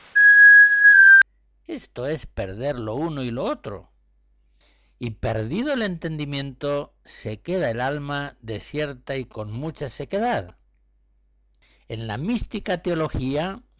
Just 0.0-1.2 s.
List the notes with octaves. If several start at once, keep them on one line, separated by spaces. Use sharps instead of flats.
G#6
G#6
G6